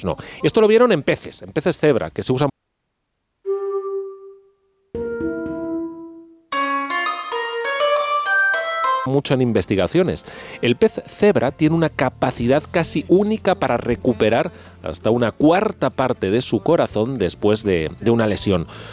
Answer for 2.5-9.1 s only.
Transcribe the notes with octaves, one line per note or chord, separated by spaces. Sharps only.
G4
A#4
E4
E4
C#4
F4
D#6
A#4
C#5
D5
D6
G5
E5
C5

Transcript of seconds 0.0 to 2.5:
no. Esto lo vieron en peces, en peces cebra, que se usan